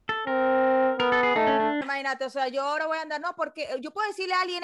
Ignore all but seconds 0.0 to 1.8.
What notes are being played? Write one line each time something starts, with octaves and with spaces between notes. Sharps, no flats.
A4
C4 A#4
B3 A#4
A4
G#4
A3 D#4
C#4
D4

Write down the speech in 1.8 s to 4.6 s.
imagínate, o sea, yo ahora voy a andar, no, porque yo puedo decirle a alguien